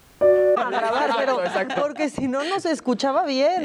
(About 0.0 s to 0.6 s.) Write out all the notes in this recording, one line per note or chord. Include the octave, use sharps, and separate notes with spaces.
F#4 D5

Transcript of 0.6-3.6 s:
A grabar, pero porque si no, no se escuchaba bien.